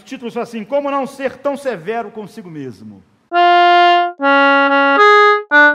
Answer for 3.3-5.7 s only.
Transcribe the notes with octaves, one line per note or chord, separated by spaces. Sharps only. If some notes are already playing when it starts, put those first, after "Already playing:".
F4
C#4
C#4
G#4
D4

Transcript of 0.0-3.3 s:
títulos são assim: Como não ser tão severo consigo mesmo?